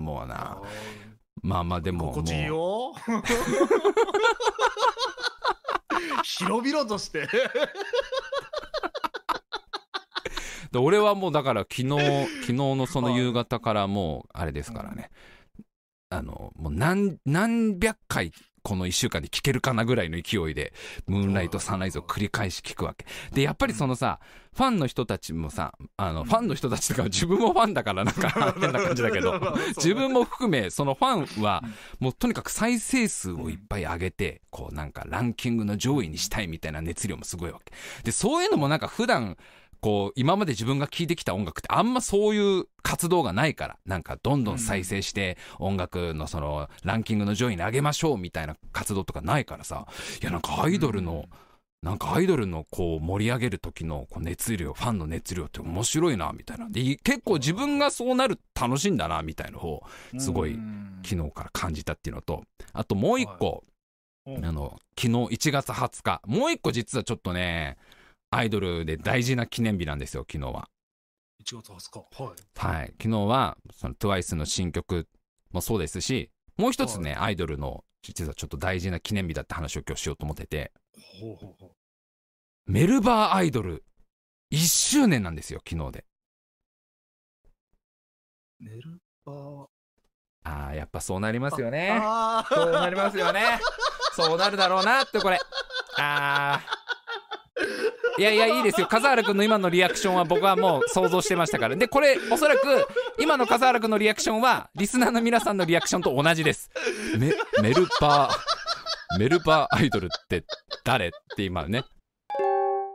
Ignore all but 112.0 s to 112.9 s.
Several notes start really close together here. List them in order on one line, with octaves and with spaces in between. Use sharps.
G#5 C#5 G4 G5